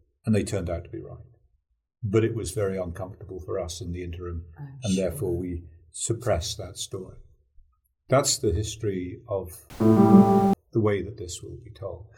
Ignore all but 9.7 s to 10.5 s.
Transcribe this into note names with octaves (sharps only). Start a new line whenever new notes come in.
A2
G3
G3